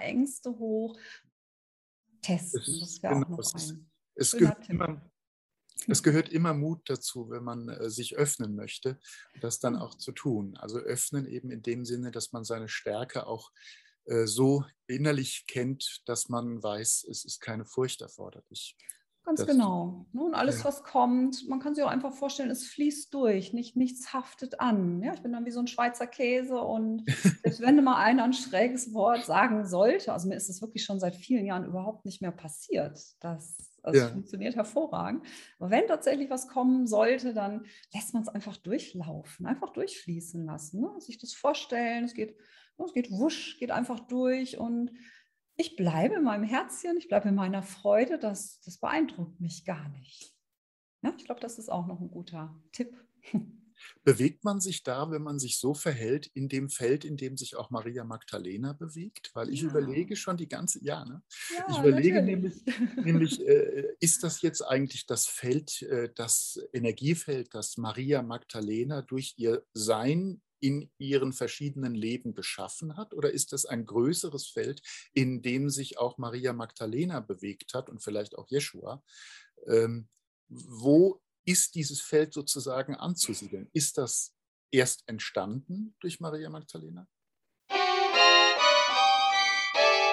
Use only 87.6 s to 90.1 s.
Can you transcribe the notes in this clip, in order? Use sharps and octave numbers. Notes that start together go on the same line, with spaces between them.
F#4 G4 G5
F4 G#4 C5 D#5 F6 A#6
D5 D#5 B5 C#6 D#6 F#6
G5 C#6 D#6 G6
D6 G6 B6 C#7
G4 A4 D5 E5 G#5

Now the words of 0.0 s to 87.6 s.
Ängste hoch. Testen, das wäre genau, auch noch ein es gehört, immer, es gehört immer Mut dazu, wenn man äh, sich öffnen möchte, das dann auch zu tun. Also öffnen eben in dem Sinne, dass man seine Stärke auch äh, so innerlich kennt, dass man weiß, es ist keine Furcht erforderlich. Ganz das, genau. Ne, und alles, ja. was kommt, man kann sich auch einfach vorstellen, es fließt durch, nicht, nichts haftet an. Ja, ich bin dann wie so ein Schweizer Käse und selbst wenn mal einer ein schräges Wort sagen sollte, also mir ist es wirklich schon seit vielen Jahren überhaupt nicht mehr passiert. Das, also ja. funktioniert hervorragend. Aber wenn tatsächlich was kommen sollte, dann lässt man es einfach durchlaufen, einfach durchfließen lassen. Ne? Sich das vorstellen, es geht, es geht wusch, geht einfach durch und ich bleibe in meinem Herzchen, ich bleibe in meiner Freude, das, das beeindruckt mich gar nicht. Ja, ich glaube, das ist auch noch ein guter Tipp. Bewegt man sich da, wenn man sich so verhält, in dem Feld, in dem sich auch Maria Magdalena bewegt? Weil ich ja. überlege schon die ganze, ja, ne? ja ich überlege nämlich, nämlich äh, ist das jetzt eigentlich das Feld, äh, das Energiefeld, das Maria Magdalena durch ihr Sein in ihren verschiedenen Leben geschaffen hat? Oder ist das ein größeres Feld, in dem sich auch Maria Magdalena bewegt hat und vielleicht auch Jeschua? Ähm, wo ist dieses Feld sozusagen anzusiedeln? Ist das erst entstanden durch Maria Magdalena?